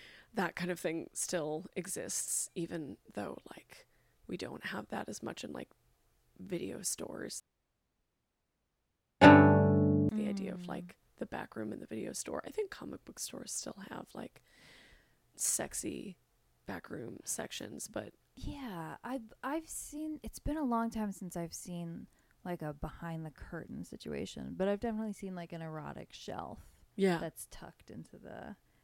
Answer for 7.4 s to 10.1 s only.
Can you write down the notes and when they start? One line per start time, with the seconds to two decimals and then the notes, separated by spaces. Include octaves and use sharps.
9.21 G2 D3 A3 C#4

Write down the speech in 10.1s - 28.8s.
The mm. idea of mm. like the back room in the video store. I think comic book stores still have like sexy backroom sections, but yeah, I've I've seen. It's been a long time since I've seen like a behind the curtain situation, but I've definitely seen like an erotic shelf. Yeah, that's tucked into the